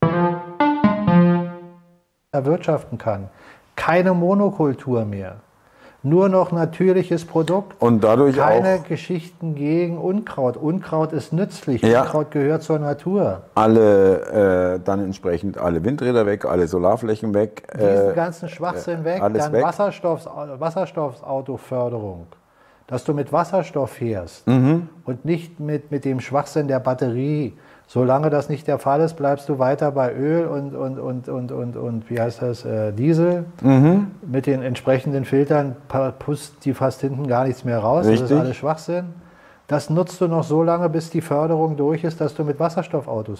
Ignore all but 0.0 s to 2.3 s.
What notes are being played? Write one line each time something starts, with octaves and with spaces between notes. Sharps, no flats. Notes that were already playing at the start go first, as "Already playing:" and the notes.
E3
F3
D4
G#3
F3